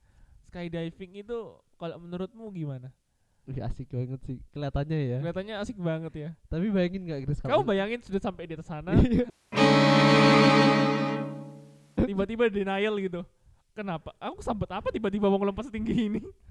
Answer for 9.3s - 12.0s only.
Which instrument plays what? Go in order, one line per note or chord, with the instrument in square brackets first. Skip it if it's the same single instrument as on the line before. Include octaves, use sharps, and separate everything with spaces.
[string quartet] D3 G#3 A3 C#4 D#4